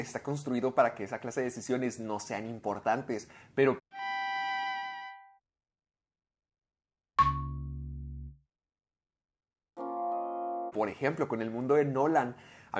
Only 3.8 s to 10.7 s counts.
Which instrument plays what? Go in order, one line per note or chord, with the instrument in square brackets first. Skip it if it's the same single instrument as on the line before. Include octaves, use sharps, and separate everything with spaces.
[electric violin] G5 B5
[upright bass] C#2 A#3 [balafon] C#6
[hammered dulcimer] F3 A#3 C#4 F4
D#5